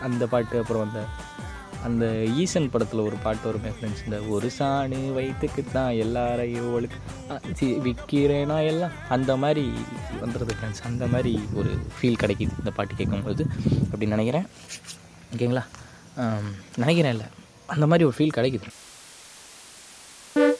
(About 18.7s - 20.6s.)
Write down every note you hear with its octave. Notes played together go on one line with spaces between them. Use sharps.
D4 B4